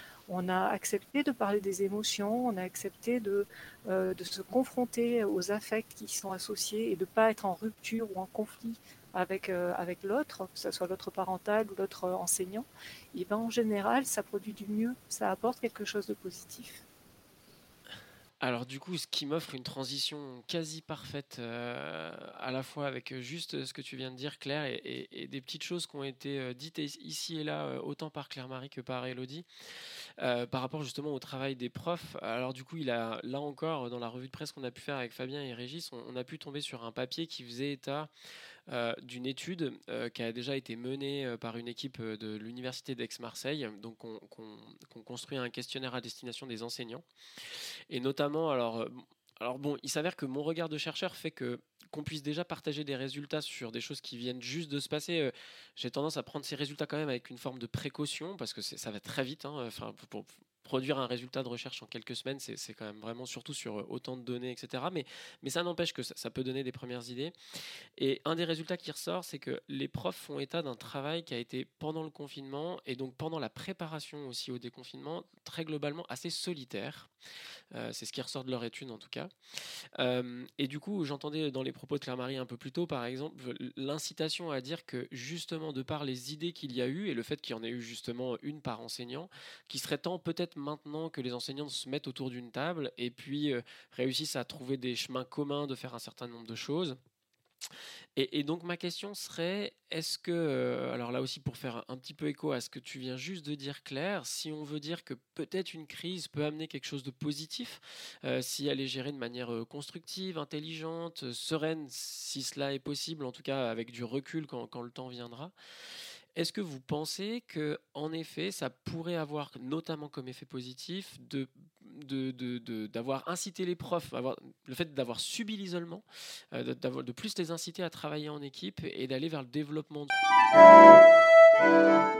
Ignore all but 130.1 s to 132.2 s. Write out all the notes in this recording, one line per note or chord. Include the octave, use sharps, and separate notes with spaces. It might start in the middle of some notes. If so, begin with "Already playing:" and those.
Already playing: G5
D6
B5
A5
G5
D2 D3 G3 E4 E5
A4
D3 G3 E4 B4
A4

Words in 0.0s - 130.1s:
on a accepté de parler des émotions, on a accepté de, euh, se confronter aux affects qui sont associés et de ne pas être en rupture ou en conflit avec, euh, avec l'autre, que ce soit l'autre parental ou l'autre enseignant. Et ben, en général, ça produit du mieux, ça apporte quelque chose de positif. Alors du coup, ce qui m'offre une transition quasi parfaite, euh, à la fois avec juste ce que tu viens de dire, Claire, et, des petites choses qui ont été euh, dites ici et là, euh, autant par Claire-Marie que par Elodie, par rapport justement au travail des profs. Alors du coup, il a là encore, dans la revue de presse qu'on a pu faire avec Fabien et Régis, on a pu tomber sur un papier qui faisait état euh, d'une étude euh, qui a déjà été menée euh, par une équipe de l'université d'Aix-Marseille. Donc, on, construit un questionnaire à destination des enseignants. Et notamment, alors, alors bon, il s'avère que mon regard de chercheur fait que qu'on puisse déjà partager des résultats sur des choses qui viennent juste de se passer. J'ai tendance à prendre ces résultats quand même avec une forme de précaution parce que ça va très vite. Hein, produire un résultat de recherche en quelques semaines, c'est quand même vraiment surtout sur euh, autant de données, etc. Mais, ça n'empêche que ça, peut donner des premières idées. Et un des résultats qui ressort, c'est que les profs font état d'un travail qui a été pendant le confinement et donc pendant la préparation aussi au déconfinement, très globalement assez solitaire. Euh, c'est ce qui ressort de leur étude en tout cas. Euh, et du coup, j'entendais dans les propos de Claire-Marie un peu plus tôt, par exemple, l'incitation à dire que justement, de par les idées qu'il y a eu et le fait qu'il y en ait eu justement une par enseignant, qu'il serait temps peut-être maintenant que les enseignants se mettent autour d'une table et puis euh, réussissent à trouver des chemins communs de faire un certain nombre de choses. Et, donc ma question serait, est-ce que, euh, alors là aussi pour faire un petit peu écho à ce que tu viens juste de dire Claire, si on veut dire que peut-être une crise peut amener quelque chose de positif, euh, si elle est gérée de manière constructive, intelligente, sereine, si cela est possible, en tout cas avec du recul quand le temps viendra, est-ce que vous pensez que, en effet, ça pourrait avoir notamment comme effet positif de d'avoir incité les profs, le fait d'avoir subi l'isolement, euh, de plus les inciter à travailler en équipe et d'aller vers le développement de